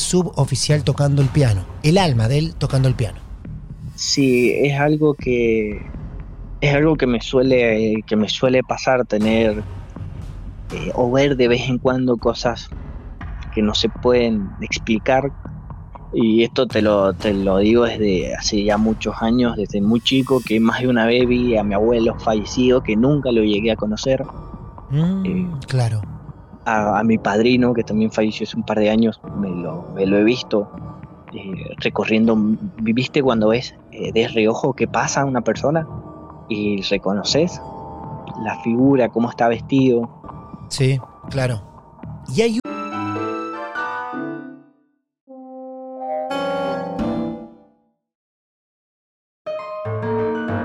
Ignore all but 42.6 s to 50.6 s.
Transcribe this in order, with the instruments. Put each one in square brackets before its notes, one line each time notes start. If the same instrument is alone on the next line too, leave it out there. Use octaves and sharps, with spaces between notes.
[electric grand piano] G3 G#3 [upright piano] D4 [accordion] E6
[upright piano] G#2 [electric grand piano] F#5 G5 B5
[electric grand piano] A3 G4 [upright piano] E4 A4 B4
[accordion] F4 D5 G6 [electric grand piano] A5
[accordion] B3 [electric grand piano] A5 A#5 D6 [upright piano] F#6
[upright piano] D3 C4 E4
[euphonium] C4
[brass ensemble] D#5 G5
[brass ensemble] G2 F3 G5 [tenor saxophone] C#4
[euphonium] C3
[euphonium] E3 [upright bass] A#3 [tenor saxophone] D4
[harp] D#5
C6
A2
A#3
D#4
F#6
G1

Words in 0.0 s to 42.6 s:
suboficial tocando el piano. El alma de él tocando el piano. Sí, es algo que es algo que me suele que me suele pasar tener eh, o ver de vez en cuando cosas que no se pueden explicar y esto te lo te lo digo desde hace ya muchos años, desde muy chico que más de una vez vi a mi abuelo fallecido que nunca lo llegué a conocer, Mm, Eh. claro. a, a mi padrino que también falleció hace un par de años, me lo, me lo he visto eh, recorriendo, viviste cuando ves eh, de reojo que pasa una persona y reconoces la figura, cómo está vestido. Sí, claro. Y hay